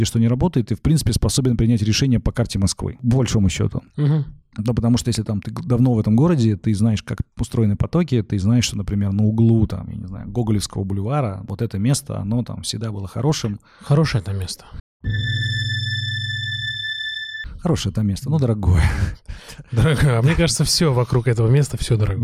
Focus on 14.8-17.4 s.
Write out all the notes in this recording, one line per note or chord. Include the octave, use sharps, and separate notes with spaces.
B1 G#2 A6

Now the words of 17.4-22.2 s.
Хорошее это место, но дорогое. Дорогое. А мне кажется, все вокруг этого места, все дорогое.